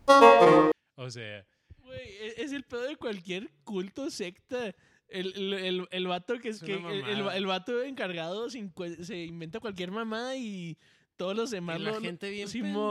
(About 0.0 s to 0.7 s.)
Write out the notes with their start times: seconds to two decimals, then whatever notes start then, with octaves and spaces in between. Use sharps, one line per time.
0.09 C#4
0.21 A#3
0.41 F3
0.46 D#3